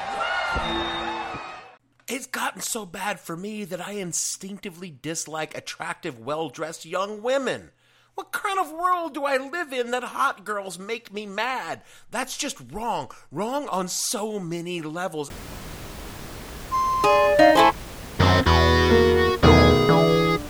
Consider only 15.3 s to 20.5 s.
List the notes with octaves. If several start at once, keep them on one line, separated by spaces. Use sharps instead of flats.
C6
G#4 D5
D#4 F5
A3 E4 C5 G#5 A5
F#2 D#3 C4
E2 F#4 B5
A#3
B1 E2 D#3 A3 G#4
D3 E3